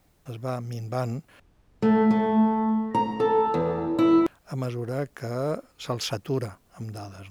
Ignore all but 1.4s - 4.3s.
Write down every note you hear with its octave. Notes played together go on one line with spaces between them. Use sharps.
A3
A3
A#5
A4
E2
E4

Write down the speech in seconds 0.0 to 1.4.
es va minvant